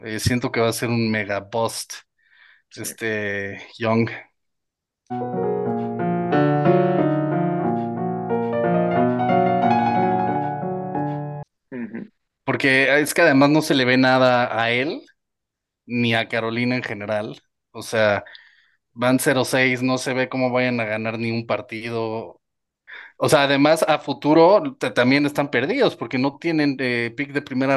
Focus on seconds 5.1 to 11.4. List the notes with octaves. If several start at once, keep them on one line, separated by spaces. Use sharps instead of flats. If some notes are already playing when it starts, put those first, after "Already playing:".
Already playing: B2 F#5
B4
F#3 A#4
G#4
A#2
F3
D3 F#4
F#3 F4
D3 D#4
F3
F#4
A#2 F4
F3 F#4
A#2 A#4
D5
F3
D#5
F5
B2 D#5
F#5
F#3 F5
F5
A#2 F#5
G#5
F#5
G#5
F#3 F#5
G#5
F#5
G#5
D3 F#5
G#5
F#5
F#3
D3 G#5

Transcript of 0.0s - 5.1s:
siento que va a ser un mega bust, este Young.